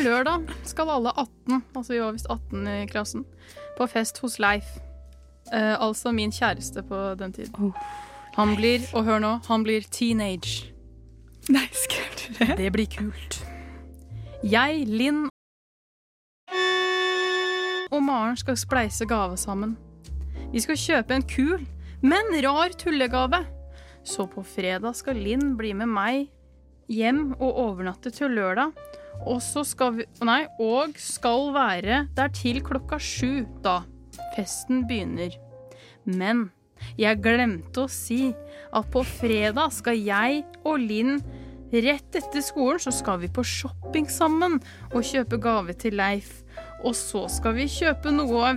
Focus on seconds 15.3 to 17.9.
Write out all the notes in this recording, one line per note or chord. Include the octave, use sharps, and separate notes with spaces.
F#4 A6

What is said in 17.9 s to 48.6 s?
og Maren skal spleise gave sammen. Vi skal kjøpe en kul, men rar tullegave. Så på fredag skal Linn bli med meg hjem og overnatte til lørdag. Og så skal vi Nei, og skal være der til klokka sju da festen begynner. Men jeg glemte å si at på fredag skal jeg og Linn Rett etter skolen så skal vi på shopping sammen og kjøpe gave til Leif. Og så skal vi kjøpe noe